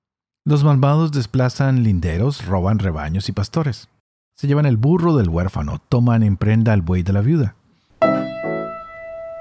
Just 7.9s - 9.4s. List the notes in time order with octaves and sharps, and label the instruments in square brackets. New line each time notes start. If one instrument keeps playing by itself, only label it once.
[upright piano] C3 D#3 G3 C4 D#4 [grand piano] E5
[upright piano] E3 A3 C#4 F#4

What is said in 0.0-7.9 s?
Los malvados desplazan linderos, roban rebaños y pastores. Se llevan el burro del huérfano, toman en prenda al buey de la viuda.